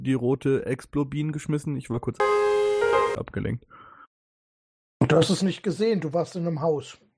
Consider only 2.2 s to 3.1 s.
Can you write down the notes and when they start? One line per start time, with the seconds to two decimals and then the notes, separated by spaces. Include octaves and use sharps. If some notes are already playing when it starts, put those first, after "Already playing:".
Already playing: G#4 C5
2.81 A#4
2.93 G#4 C5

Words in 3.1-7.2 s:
abgelenkt. Du hast es nicht gesehen, du warst in einem Haus.